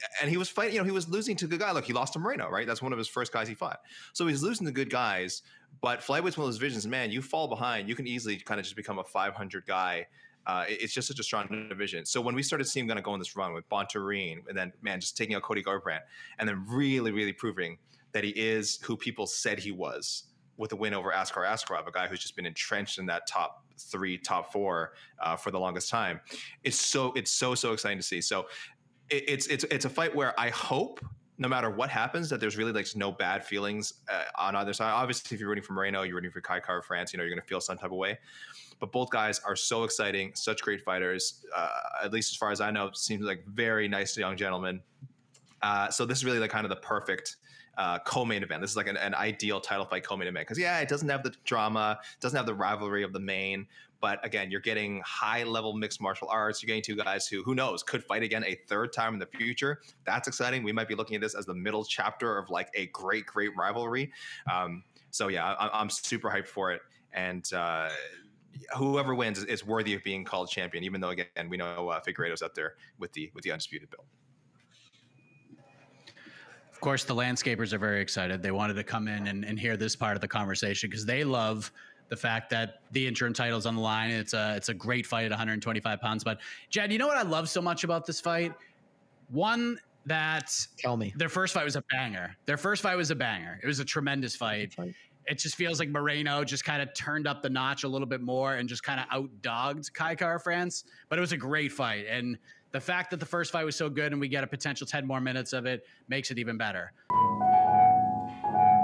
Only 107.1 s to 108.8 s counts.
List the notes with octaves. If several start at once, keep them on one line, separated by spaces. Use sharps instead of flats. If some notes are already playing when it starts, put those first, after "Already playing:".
Already playing: B5
F#5
G#5
F#5
G#5
F#5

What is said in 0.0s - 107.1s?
And he was fighting, you know, he was losing to good guy. Look, he lost to Moreno, right? That's one of his first guys he fought. So he's losing to good guys. But flyweights one of those divisions, man, you fall behind, you can easily kind of just become a 500 guy. Uh, it's just such a strong division. So when we started seeing to go on this run with Bontorin, and then man, just taking out Cody Garbrandt, and then really, really proving that he is who people said he was with a win over Askar Askarov, a guy who's just been entrenched in that top three, top four uh, for the longest time. It's so it's so so exciting to see. So it, it's it's it's a fight where I hope no matter what happens that there's really like no bad feelings uh, on either side. Obviously, if you're rooting for Moreno, you're rooting for Kai Kara-France, you know you're going to feel some type of way. But both guys are so exciting, such great fighters. Uh, at least as far as I know, seems like very nice young gentlemen. Uh, so this is really like kind of the perfect uh, co-main event. This is like an, an ideal title fight co-main event because yeah, it doesn't have the drama, doesn't have the rivalry of the main, but again, you're getting high level mixed martial arts. You're getting two guys who, who knows, could fight again a third time in the future. That's exciting. We might be looking at this as the middle chapter of like a great, great rivalry. Um, so yeah, I, am super hyped for it, and. Uh, whoever wins is, worthy of being called champion, even though again we know uh, Figueiredo's up there with the with the undisputed belt. Of course, the landscapers are very excited. They wanted to come in and, and hear this part of the conversation because they love the fact that the interim title is on the line. It's a it's a great fight at 125 pounds. But Jed, you know what I love so much about this fight? One that tell me their first fight was a banger. Their first fight was a banger. It was a tremendous fight. It just feels like Moreno just kind of turned up the notch a little bit more and just kind of outdogged Kai Kara-France. But it was a great fight. And the fact that the first fight was so good and we get a potential 10 more minutes of it makes it even better.